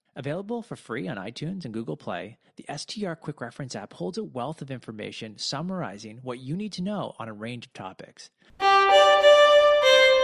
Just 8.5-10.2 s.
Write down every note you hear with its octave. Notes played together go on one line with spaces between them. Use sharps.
G4
D5
D5
C5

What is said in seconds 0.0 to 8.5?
Available for free on iTunes and Google Play, the STR Quick Reference app holds a wealth of information summarizing what you need to know on a range of topics.